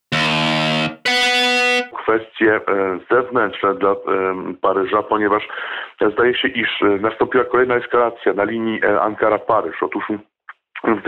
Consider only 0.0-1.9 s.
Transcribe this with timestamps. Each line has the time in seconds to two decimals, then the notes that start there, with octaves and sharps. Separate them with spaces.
0.12 D#2
1.06 B4 F#5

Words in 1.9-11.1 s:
kwestie zewnętrzne dla Paryża, ponieważ zdaje się, iż nastąpiła kolejna eskalacja na linii Ankara-Paryż. Otóż w